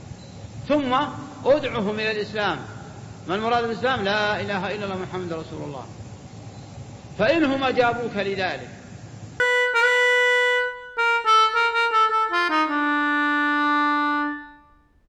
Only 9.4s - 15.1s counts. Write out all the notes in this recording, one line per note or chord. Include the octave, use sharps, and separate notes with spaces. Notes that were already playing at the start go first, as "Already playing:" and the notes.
Already playing: B4
A#4
B4
A#4
A4
A#4
A#4
A4
A4
F4
D#4
D4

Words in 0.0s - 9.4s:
ثم ادعهم إلى الإسلام. ما المراد بالإسلام؟ لا إله إلا الله محمد رسول الله. فإنهم أجابوك لذلك.